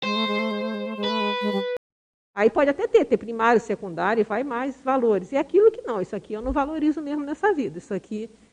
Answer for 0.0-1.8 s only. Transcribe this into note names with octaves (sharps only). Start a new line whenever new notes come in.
G#3 C5
A3
G#3
A3
G#3
A3
G#3
A3
G#3
B4
A3
G#3
G#3
G3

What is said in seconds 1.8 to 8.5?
Aí pode até ter, ter primário, secundário, e vai mais valores. E aquilo que não, isso aqui eu não valorizo mesmo nessa vida, isso aqui